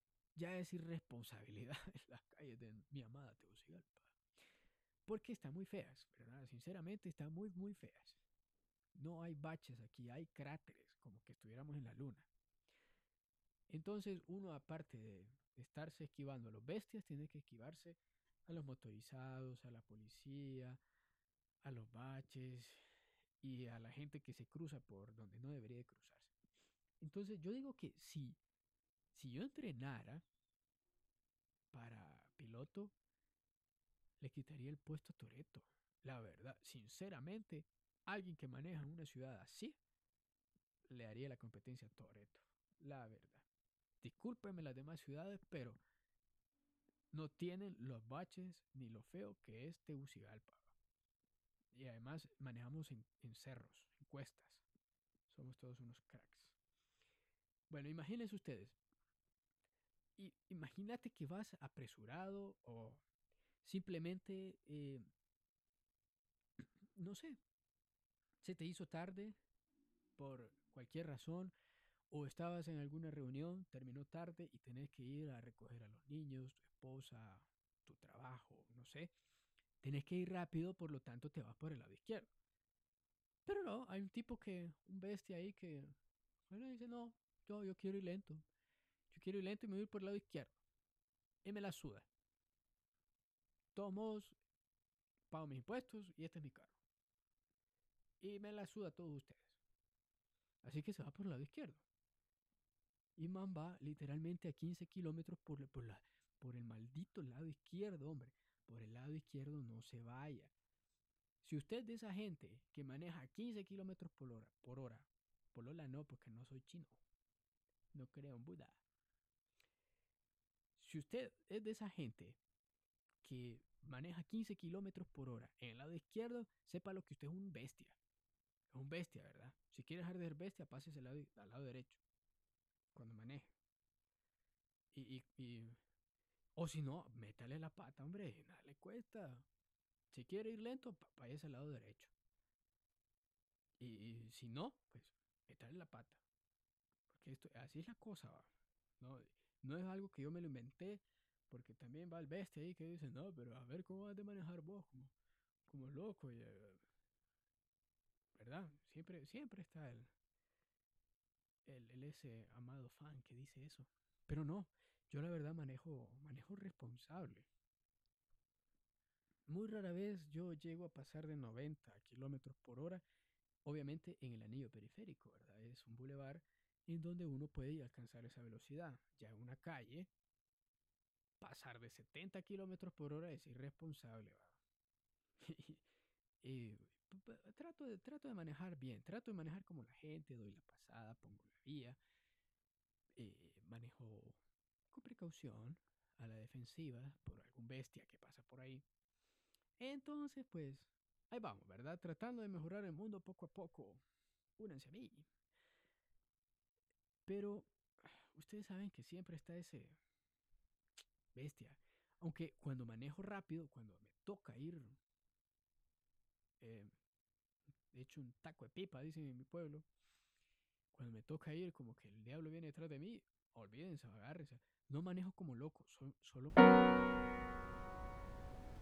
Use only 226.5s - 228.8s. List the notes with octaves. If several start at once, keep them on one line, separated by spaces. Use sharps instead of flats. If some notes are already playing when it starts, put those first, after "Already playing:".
F#3 B3 C#4 A#4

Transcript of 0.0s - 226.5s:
ya es irresponsabilidad en las calles de mi amada Tegucigalpa. Porque están muy feas, ¿verdad? Sinceramente están muy, muy feas. No hay baches aquí, hay cráteres, como que estuviéramos en la luna. Entonces uno, aparte de estarse esquivando a los bestias, tiene que esquivarse a los motorizados, a la policía, a los baches y a la gente que se cruza por donde no debería de cruzarse. Entonces yo digo que si, si yo entrenara para piloto, le quitaría el puesto a Toreto. La verdad, sinceramente, alguien que maneja una ciudad así, le haría la competencia a Toreto. La verdad. Discúlpenme las demás ciudades, pero no tienen los baches ni lo feo que es Tegucigalpa. Y además manejamos en, cerros, en cuestas. Somos todos unos cracks. Bueno, imagínense ustedes. Y imagínate que vas apresurado o simplemente, eh, no sé, se te hizo tarde por cualquier razón o estabas en alguna reunión, terminó tarde y tenés que ir a recoger a los niños, tu esposa, tu trabajo, no sé. Tenés que ir rápido, por lo tanto te vas por el lado izquierdo. Pero no, hay un tipo que, un bestia ahí que, bueno, dice, no, yo, yo quiero ir lento. Yo quiero ir lento y me voy por el lado izquierdo. Y me la suda. Todos modos, pago mis impuestos y este es mi carro. Y me la suda a todos ustedes. Así que se va por el lado izquierdo. Y man va literalmente a 15 kilómetros por, por, la, por el maldito lado izquierdo, hombre. Por el lado izquierdo no se vaya. Si usted es de esa gente que maneja 15 kilómetros por hora, por hora, por no, porque no soy chino. No creo en Buda. Si usted es de esa gente que maneja 15 kilómetros por hora en el lado izquierdo, sepa lo que usted es un bestia. Es un bestia, ¿verdad? Si quiere dejar de ser bestia, pásese al lado, al lado derecho. Cuando maneje. Y, y, y, o si no, métale la pata, hombre. Nada le cuesta. Si quiere ir lento, váyase al lado derecho. Y, si no, pues métale la pata. Porque esto, así es la cosa. No, no es algo que yo me lo inventé. Porque también va el bestia ahí que dice, no, pero a ver cómo vas de manejar vos, como, como loco. Uh, ¿Verdad? Siempre, siempre está el, el, el, ese amado fan que dice eso. Pero no, yo la verdad manejo, manejo responsable. Muy rara vez yo llego a pasar de 90 kilómetros por hora obviamente en el anillo periférico, ¿verdad? Es un bulevar en donde uno puede alcanzar esa velocidad. Ya en una calle, pasar de 70 kilómetros por hora es irresponsable, trato, de, trato de manejar bien, trato de manejar como la gente, doy la pasada, pongo la vía, eh, manejo con precaución a la defensiva por algún bestia que pasa por ahí. Entonces, pues, ahí vamos, ¿verdad? Tratando de mejorar el mundo poco a poco. Únanse a mí. Pero ustedes saben que siempre está ese bestia. Aunque cuando manejo rápido, cuando me toca ir, eh, de hecho un taco de pipa, dicen en mi pueblo, cuando me toca ir como que el diablo viene detrás de mí, olvídense, agárrense. No manejo como loco, solo